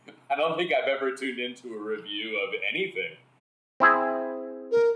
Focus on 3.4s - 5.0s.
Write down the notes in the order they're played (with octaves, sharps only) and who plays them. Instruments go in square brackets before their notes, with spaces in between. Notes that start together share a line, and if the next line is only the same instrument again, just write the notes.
[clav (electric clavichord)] C4 E4 G#4
[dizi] A#4